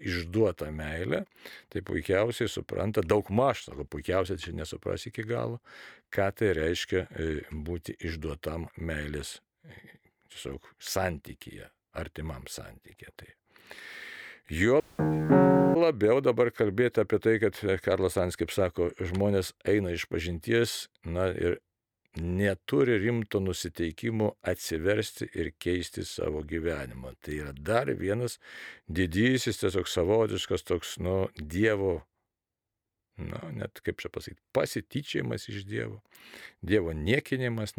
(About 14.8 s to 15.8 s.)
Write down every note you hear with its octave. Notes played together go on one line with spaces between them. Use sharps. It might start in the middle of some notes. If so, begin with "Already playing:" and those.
D#2
C#3 F#3